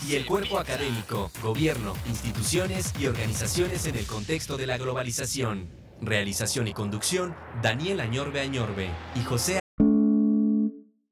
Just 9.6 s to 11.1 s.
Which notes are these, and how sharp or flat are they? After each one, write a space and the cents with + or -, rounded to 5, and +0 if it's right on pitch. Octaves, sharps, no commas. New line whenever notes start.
A3 -30 D4 -45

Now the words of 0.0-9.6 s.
y el cuerpo académico, gobierno, instituciones y organizaciones en el contexto de la globalización. Realización y conducción, Daniel Añorbe Añorbe y José